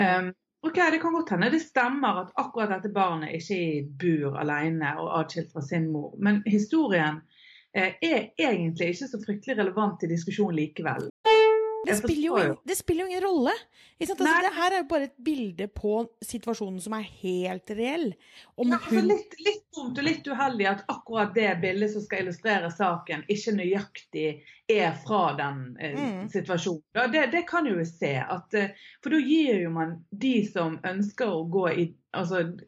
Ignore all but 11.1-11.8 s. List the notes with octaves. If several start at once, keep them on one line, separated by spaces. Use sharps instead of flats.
A4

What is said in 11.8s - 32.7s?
Det spiller, jo, det spiller jo ingen rolle. Altså, det her er jo bare et bilde på situasjonen som er helt reell. Ja, altså litt, litt, dumt og litt uheldig at akkurat det bildet som skal illustrere saken, ikke nøyaktig er fra den eh, mm. situasjonen. Det, det, kan jo se. At, eh, for da gir jo man de som ønsker å gå i altså,